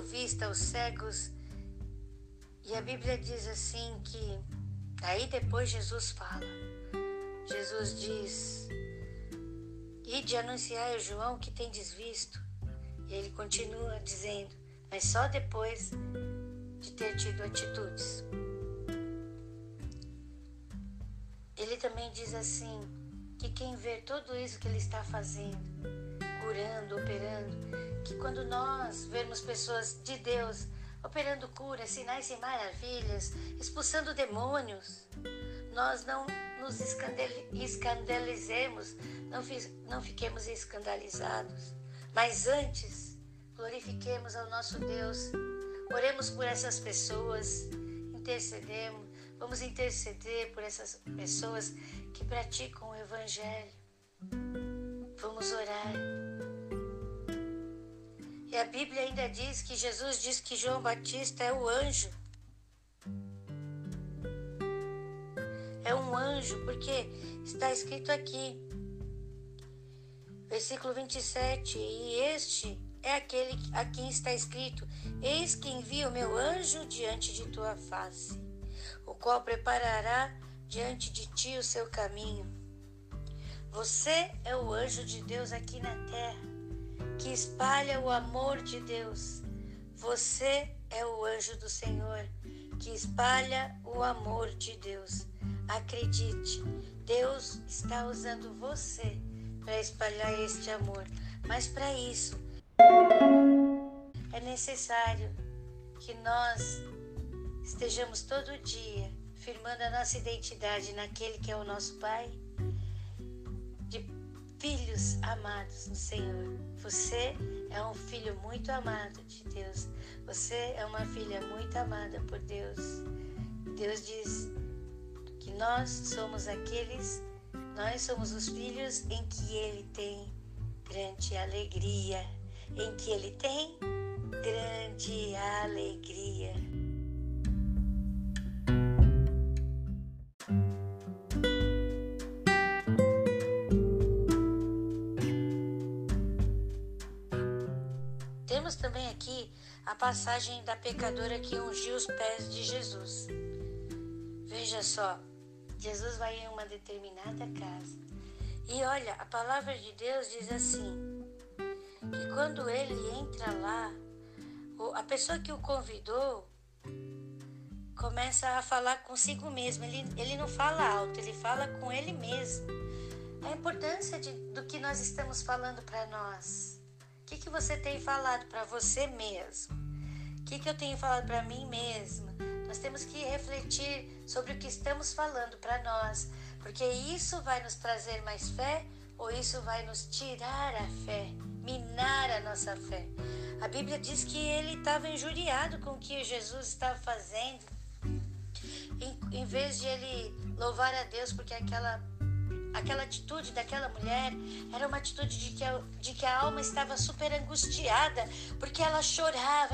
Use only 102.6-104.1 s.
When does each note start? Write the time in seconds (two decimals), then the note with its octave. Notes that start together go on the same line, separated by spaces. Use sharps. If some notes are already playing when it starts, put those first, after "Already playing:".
102.79 F5
102.90 F#4
103.00 F4
103.10 E5
103.20 C#4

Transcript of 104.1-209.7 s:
é necessário que nós estejamos todo dia firmando a nossa identidade naquele que é o nosso Pai, de filhos amados no Senhor. Você é um filho muito amado de Deus. Você é uma filha muito amada por Deus. Deus diz: que nós somos aqueles, nós somos os filhos em que ele tem grande alegria, em que ele tem grande alegria. Temos também aqui a passagem da pecadora que ungiu os pés de Jesus. Veja só, Jesus vai em uma determinada casa. E olha, a palavra de Deus diz assim: que quando ele entra lá, a pessoa que o convidou começa a falar consigo mesmo. Ele, ele não fala alto, ele fala com ele mesmo. A importância de, do que nós estamos falando para nós. O que, que você tem falado para você mesmo? O que, que eu tenho falado para mim mesma? Nós temos que refletir sobre o que estamos falando para nós, porque isso vai nos trazer mais fé ou isso vai nos tirar a fé, minar a nossa fé. A Bíblia diz que ele estava injuriado com o que Jesus estava fazendo. Em, em vez de ele louvar a Deus porque aquela aquela atitude daquela mulher era uma atitude de que, a, de que a alma estava super angustiada, porque ela chorava,